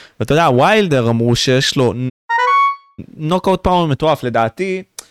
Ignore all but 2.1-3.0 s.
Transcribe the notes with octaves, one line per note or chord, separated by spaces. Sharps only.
A#5
B4
C#6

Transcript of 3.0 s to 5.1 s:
knockout power מטורף לדעתי